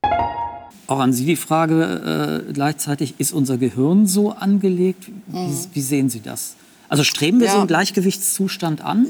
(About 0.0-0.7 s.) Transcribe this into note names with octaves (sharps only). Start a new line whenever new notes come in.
G#5
F5
A#5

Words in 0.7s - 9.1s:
Auch an Sie die Frage äh, gleichzeitig, ist unser Gehirn so angelegt? Wie, mhm. wie sehen Sie das? Also streben wir ja, so einen Gleichgewichtszustand an?